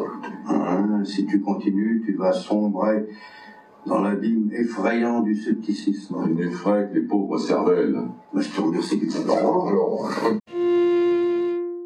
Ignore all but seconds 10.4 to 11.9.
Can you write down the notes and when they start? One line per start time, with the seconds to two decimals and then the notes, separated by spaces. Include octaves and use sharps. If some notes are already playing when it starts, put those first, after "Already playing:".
10.52 F4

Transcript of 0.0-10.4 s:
douter. Hein, si tu continues, tu vas sombrer dans l'abîme effrayant du scepticisme. Il n'effraie que les pauvres cervelles. Mais je te remercie tu Non, non,